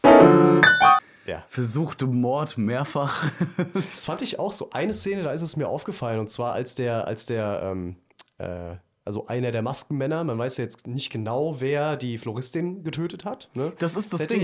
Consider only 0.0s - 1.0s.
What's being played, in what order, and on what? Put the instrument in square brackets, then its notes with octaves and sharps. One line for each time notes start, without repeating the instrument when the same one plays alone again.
[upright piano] B3 C#4 D#4 E4 A4 A#4
D3 F3 F#3
F#6 A6
F#5 G5 C#6 D#6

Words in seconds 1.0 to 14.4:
Ja. versuchtem Mord mehrfach. Das fand ich auch so. Eine Szene, da ist es mir aufgefallen, und zwar als der, als der, ähm, äh, also einer der Maskenmänner, man weiß ja jetzt nicht genau, wer die Floristin getötet hat. Ne? Das ist das Hätte Ding.